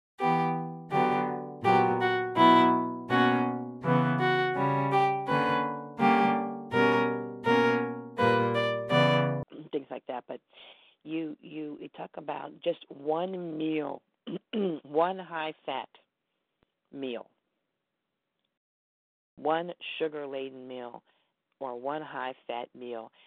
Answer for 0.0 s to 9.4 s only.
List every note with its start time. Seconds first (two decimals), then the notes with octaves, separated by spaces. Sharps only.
0.19 E3 B3 G4
0.91 D3 F#3 B3 G4
1.63 A#2 F#3 B3 G4
2.00 F#4
2.36 B2 F#3 B3 E4
3.09 B2 A#3 C#4 F#4
3.82 C#3 E3 B3
4.19 F#4
4.54 C#3 G3 C#4
4.91 G4
5.26 D3 A#3 C#4 B4
6.00 D3 G3 A#3 C#4 G4
6.72 B2 G3 C#4 A#4
7.44 B2 A#3 C#4 A#4
8.18 A#2 G3 A#3 B4
8.54 D5
8.90 C#3 E3 B3 D5